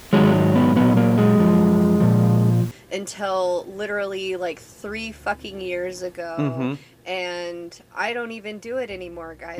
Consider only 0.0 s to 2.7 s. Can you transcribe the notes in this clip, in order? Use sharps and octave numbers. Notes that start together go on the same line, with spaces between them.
G#2 D#3 F#3 G#3
B3
A#2 F#3 B3
A#3
G#3
F#2 F3
A#2 F3